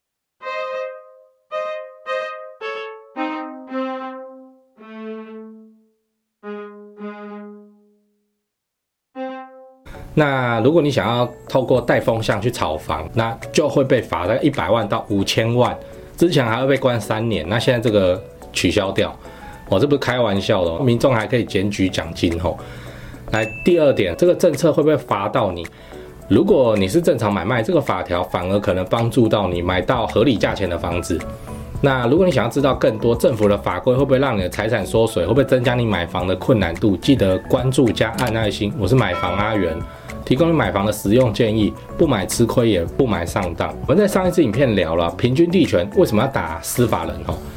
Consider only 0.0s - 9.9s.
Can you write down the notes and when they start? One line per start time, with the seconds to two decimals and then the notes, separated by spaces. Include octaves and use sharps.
0.43 C5 D#5
1.52 C5 D#5
2.06 C5 D#5
2.61 A4 C#5
3.16 C4 D#4
3.70 C4
4.79 A3
6.43 G#3
6.98 G#3
9.16 C4